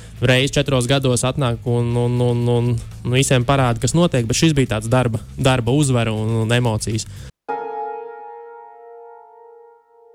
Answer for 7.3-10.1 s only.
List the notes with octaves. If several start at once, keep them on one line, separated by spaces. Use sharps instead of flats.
A4 A#4 F5 G#5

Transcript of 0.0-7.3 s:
reizes četros gados atnāk un, un, un, un, un visiem parāda, kas notiek. Bet šis bija tāds darba, darba uzvara un, un emocijas.